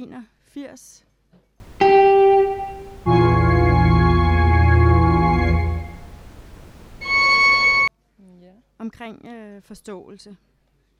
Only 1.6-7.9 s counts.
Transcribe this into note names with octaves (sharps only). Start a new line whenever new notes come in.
G4
A#1 E2 F4 G#5 C#6 C7
C#6 C#7